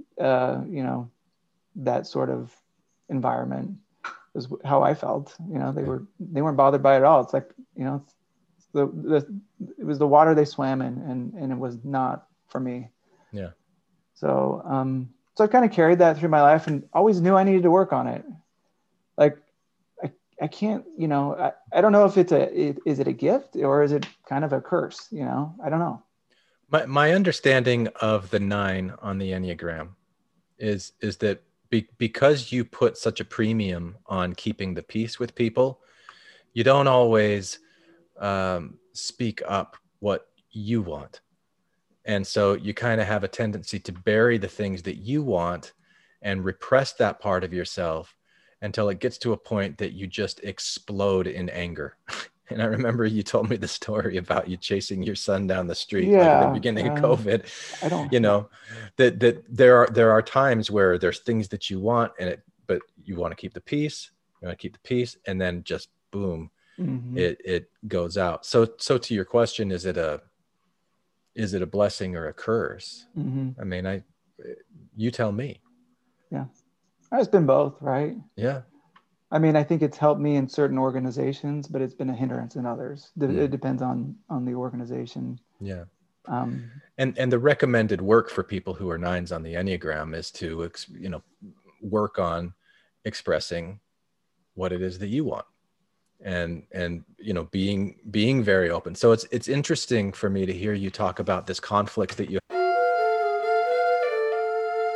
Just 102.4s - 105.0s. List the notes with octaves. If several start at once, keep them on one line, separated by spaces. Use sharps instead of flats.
F#4 F5
B4
A4
A4
G#4
A4 F5
B4
F5
B4
B4 D5
A4
F5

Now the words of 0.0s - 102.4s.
uh, you know that sort of environment is how I felt. You know, they were they weren't bothered by it at all. It's like you know, the the it was the water they swam in, and and it was not for me. Yeah. So um, so I kind of carried that through my life, and always knew I needed to work on it. Like I I can't you know I, I don't know if it's a it, is it a gift or is it kind of a curse? You know, I don't know. My my understanding of the nine on the Enneagram is is that be, because you put such a premium on keeping the peace with people, you don't always um, speak up what you want, and so you kind of have a tendency to bury the things that you want and repress that part of yourself until it gets to a point that you just explode in anger. And I remember you told me the story about you chasing your son down the street like at Yeah, the beginning um, of COVID. I don't- you know, that that there are there are times where there's things that you want and it but you want to keep the peace, you want to keep the peace, and then just boom, Mhm. it it goes out. So so to your question, is it a is it a blessing or a curse? Mhm. I mean, I you tell me. Yeah, it's been both, right? Yeah. I mean, I think it's helped me in certain organizations, but it's been a hindrance in others. D- Mm. It depends on on the organization. Yeah. Um, and and the recommended work for people who are nines on the enneagram is to ex, you know work on expressing what it is that you want and and you know being being very open. So it's it's interesting for me to hear you talk about this conflict that you